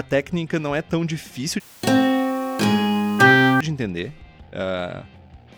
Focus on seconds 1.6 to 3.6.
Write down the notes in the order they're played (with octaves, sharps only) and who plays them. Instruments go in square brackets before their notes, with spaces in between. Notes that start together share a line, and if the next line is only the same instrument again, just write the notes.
[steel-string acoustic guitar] C4 F#4
G#2 G#3 G#4
[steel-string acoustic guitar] C3 C4 [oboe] G4